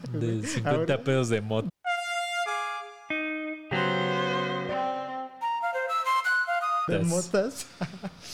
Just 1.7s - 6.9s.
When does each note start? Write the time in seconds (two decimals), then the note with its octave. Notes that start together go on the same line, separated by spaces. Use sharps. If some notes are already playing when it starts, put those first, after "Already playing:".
1.86 F5
2.46 G#4 F5 D6
3.10 D#4
3.71 C#3 F#3 B3 G4 C5
4.69 C4 D5
5.42 A#5
5.62 F5
5.74 C5
5.89 E6
6.05 C6
6.25 F#6
6.47 F5
6.62 D#6